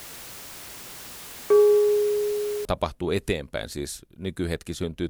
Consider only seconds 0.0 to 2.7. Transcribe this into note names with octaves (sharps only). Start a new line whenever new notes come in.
G#4